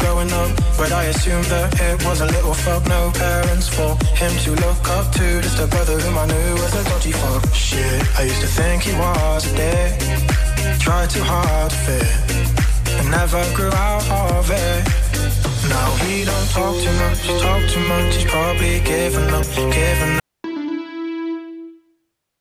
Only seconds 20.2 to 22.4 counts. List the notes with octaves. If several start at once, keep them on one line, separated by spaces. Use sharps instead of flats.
E4
D4
E4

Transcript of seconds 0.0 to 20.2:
growing up, but I assumed that it was a little fuck. No parents for him to look up to. Just a brother whom I knew was a dodgy fuck. Shit, I used to think he was a dick. Tried too hard to fit, and never grew out of it. Now he don't talk too much, talk too much. He's probably giving up, giving